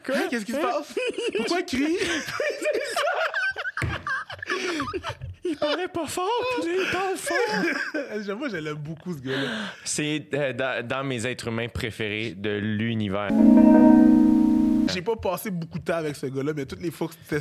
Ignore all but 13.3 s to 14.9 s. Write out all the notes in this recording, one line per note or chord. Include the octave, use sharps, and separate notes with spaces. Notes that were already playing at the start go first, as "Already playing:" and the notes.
Already playing: A3 C#4
B3 D#4
B3 D#4
B3 D#4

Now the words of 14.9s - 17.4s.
J'ai pas passé beaucoup de temps avec ce gars-là, mais toutes les fois que c'était